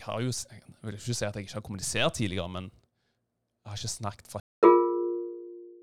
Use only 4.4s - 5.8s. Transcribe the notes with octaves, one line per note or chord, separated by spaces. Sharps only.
F4 G#4 A#4